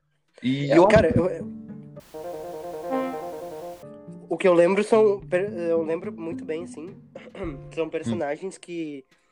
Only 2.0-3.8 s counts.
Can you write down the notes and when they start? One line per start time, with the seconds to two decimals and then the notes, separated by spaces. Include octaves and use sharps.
2.14 D#3
2.23 F3
2.33 D#3
2.43 F3
2.53 D#3
2.63 F3
2.73 D#3
2.83 F3
2.90 D#3 C4
3.02 F3
3.12 D#3
3.22 F3
3.32 D#3
3.41 F3
3.51 D#3
3.61 F3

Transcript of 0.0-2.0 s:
E É, eu cara, eu-